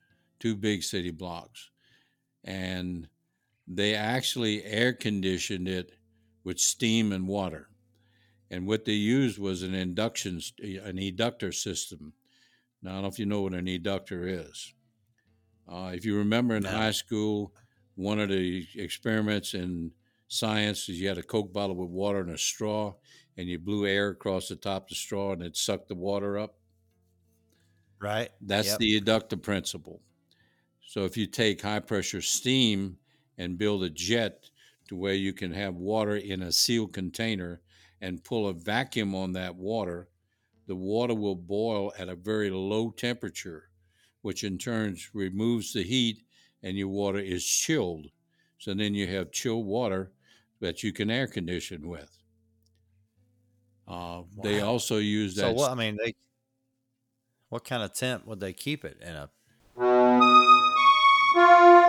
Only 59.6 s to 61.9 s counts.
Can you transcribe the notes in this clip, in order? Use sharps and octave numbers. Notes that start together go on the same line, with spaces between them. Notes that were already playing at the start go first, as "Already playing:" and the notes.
B2
D#6
C#6
F4